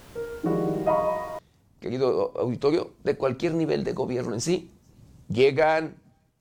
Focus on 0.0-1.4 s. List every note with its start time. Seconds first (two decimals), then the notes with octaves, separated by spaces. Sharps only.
0.15 A#4
0.43 D#3 F3 G3 G#3 E4 F#4
0.86 D#5 F5 A#5 B5 C#6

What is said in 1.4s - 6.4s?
querido auditorio, de cualquier nivel de gobierno en sí, llegan